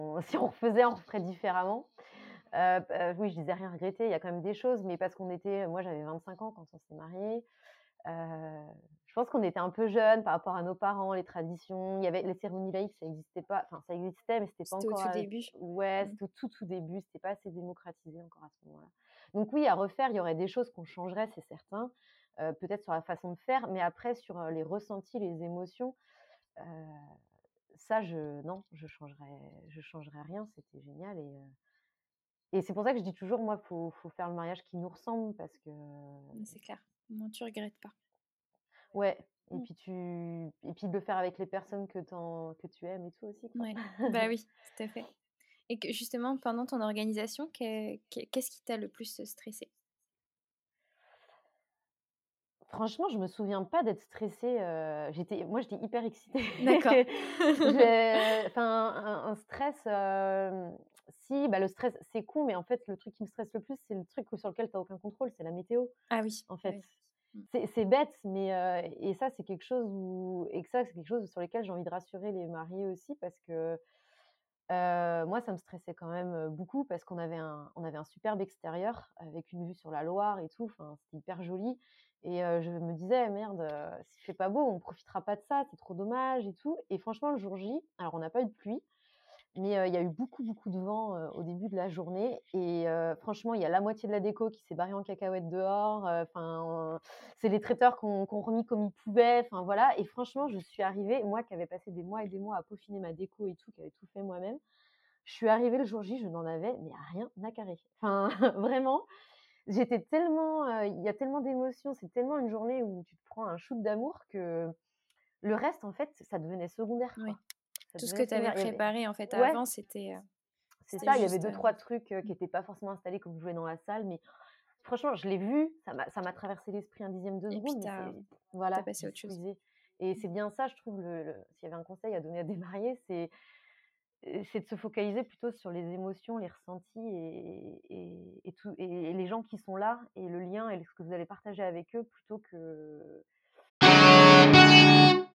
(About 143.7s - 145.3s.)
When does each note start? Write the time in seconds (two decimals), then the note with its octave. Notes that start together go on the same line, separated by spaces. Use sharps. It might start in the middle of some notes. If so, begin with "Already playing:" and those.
143.83 D3 G#3 F#4 C#5
144.54 F#4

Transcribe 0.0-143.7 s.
si on refaisait, on referait différemment. oui, je disais rien regretter. Il y a quand même des choses, mais parce qu'on était, moi j'avais 25 ans quand on s'est mariés. Euh, je pense qu'on était un peu jeunes par rapport à nos parents, les traditions. Il y avait les cérémonies laïques, ça n'existait pas. Enfin, ça existait, mais c'était pas encore. C'était au tout début. Ouais, mmh. c'était au tout tout début. C'était pas assez démocratisé encore à ce moment-là. Donc oui, à refaire, il y aurait des choses qu'on changerait, c'est certain. Euh, peut-être sur la façon de faire, mais après sur les ressentis, les émotions, euh, ça, je non, je changerais, je changerais rien. C'était génial et et c'est pour ça que je dis toujours, moi, faut faut faire le mariage qui nous ressemble parce que. C'est clair. Moi, tu regrettes pas. Ouais. Et mmh. puis tu et puis de le faire avec les personnes que, que tu aimes et tout aussi. Quoi. Ouais. bah oui, tout à fait. Et que justement, pendant ton organisation, qu'est-ce qui t'a le plus stressé? Franchement, je me souviens pas d'être stressée. j'étais, moi, j'étais hyper excitée. D'accord. enfin, un, stress. si, bah, le stress, c'est con, mais en fait, le truc qui me stresse le plus, c'est le truc sur lequel tu n'as aucun contrôle, c'est la météo. Ah oui. En fait. Mmh. C'est bête, mais et ça, c'est quelque chose où, et ça, c'est quelque chose sur lequel j'ai envie de rassurer les mariés aussi, parce que moi, ça me stressait quand même beaucoup parce qu'on avait un, on avait un superbe extérieur avec une vue sur la Loire et tout. Enfin, c'était hyper joli. Et je me disais, merde, s'il fait pas beau, on profitera pas de ça, c'est trop dommage et tout. Et franchement, le jour J, alors on n'a pas eu de pluie, mais il y a eu beaucoup, beaucoup de vent au début de la journée. Et franchement, il y a la moitié de la déco qui s'est barrée en cacahuète dehors. Enfin, c'est les traiteurs qui ont, remis comme ils pouvaient. Enfin, voilà. Et franchement, je suis arrivée, moi qui avais passé des mois et des mois à peaufiner ma déco et tout, qui avait tout fait moi-même, je suis arrivée le jour J, je n'en avais mais rien à carrer. Enfin, vraiment j'étais tellement, il y a tellement d'émotions, c'est tellement une journée où tu te prends un shoot d'amour que le reste, en fait, ça devenait secondaire. Tout ce que tu avais préparé, en fait, avant, c'était. c'est ça, il y avait deux, trois trucs qui n'étaient pas forcément installés comme vous jouez dans la salle, mais franchement, je l'ai vu, ça m'a traversé l'esprit un dixième de seconde. Et voilà, passé autre chose. Et c'est bien ça, je trouve, le, s'il y avait un conseil à donner à des mariés, c'est c'est de se focaliser plutôt sur les émotions, les ressentis et, et, tout, et, les gens qui sont là et le lien et ce que vous allez partager avec eux plutôt que,